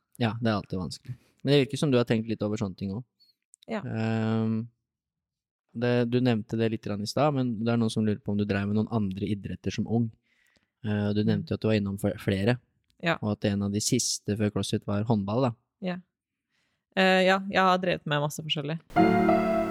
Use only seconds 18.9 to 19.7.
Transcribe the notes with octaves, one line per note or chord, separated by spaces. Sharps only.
A2 F#3 A3 F5
E5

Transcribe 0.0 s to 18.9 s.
Ja, det er alltid vanskelig. Men det virker som du har tenkt litt over sånne ting òg. Ja. det, du nevnte det litt i stad, men det er noen som lurer på om du drev med noen andre idretter som ung. Eh, du nevnte jo at du var innom fl- flere, Ja. og at en av de siste før CrossFit var håndball, da. Ja. Uh, ja, jeg har drevet med masse forskjellig.